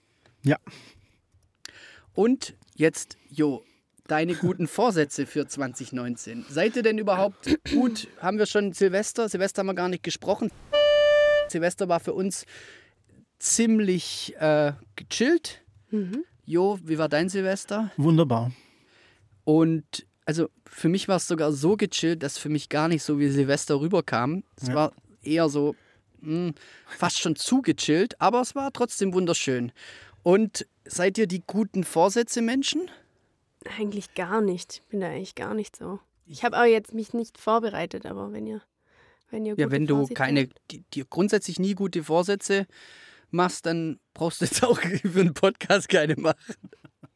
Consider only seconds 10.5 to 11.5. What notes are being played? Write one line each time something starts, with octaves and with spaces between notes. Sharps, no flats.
D5